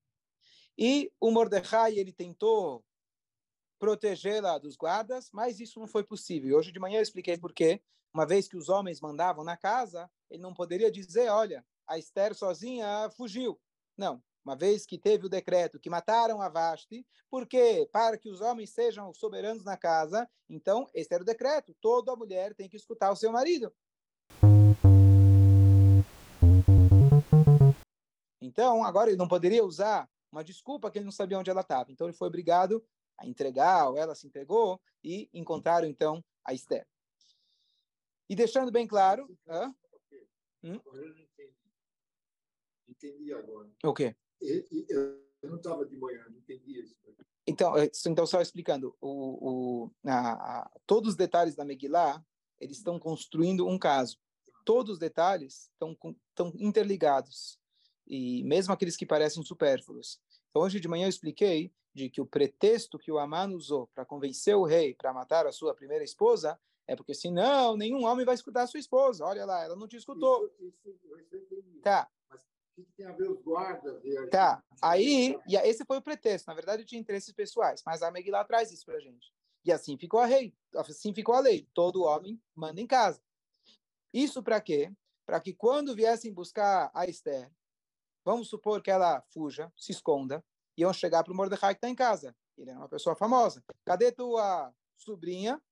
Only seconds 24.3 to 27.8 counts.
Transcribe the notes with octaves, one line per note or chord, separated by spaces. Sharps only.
G#2
G2
F2
F#2
G2
F#2
G2
C#3
D3
D#3
D3
C#3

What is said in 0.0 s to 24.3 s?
E o Mordecai, ele tentou protegê-la dos guardas, mas isso não foi possível. Hoje de manhã eu expliquei por quê. Uma vez que os homens mandavam na casa, ele não poderia dizer, olha, a Esther sozinha fugiu. Não, uma vez que teve o decreto que mataram a Vashti, porque para que os homens sejam soberanos na casa, então esse era o decreto, toda mulher tem que escutar o seu marido.